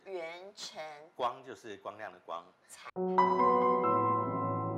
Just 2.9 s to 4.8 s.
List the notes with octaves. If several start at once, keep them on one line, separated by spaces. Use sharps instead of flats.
F#3
B5
B3 C6
C6
A2 E6
A1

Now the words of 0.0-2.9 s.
元晨。光就是光亮的光。彩。